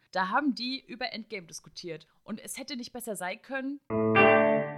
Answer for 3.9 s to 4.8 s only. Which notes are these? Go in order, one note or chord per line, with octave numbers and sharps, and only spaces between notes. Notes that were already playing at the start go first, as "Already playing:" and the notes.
Already playing: A2
D3 A3 G4